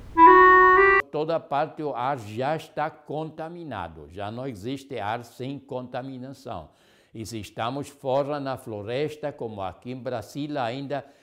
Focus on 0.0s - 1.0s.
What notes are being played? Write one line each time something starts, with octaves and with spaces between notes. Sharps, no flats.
E4
F#4
G4